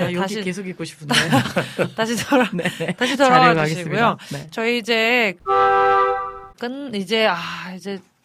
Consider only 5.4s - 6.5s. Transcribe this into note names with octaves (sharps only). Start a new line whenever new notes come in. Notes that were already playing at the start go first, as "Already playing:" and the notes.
G4 B4 D6 E6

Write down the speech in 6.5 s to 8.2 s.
끝 이제 아 이제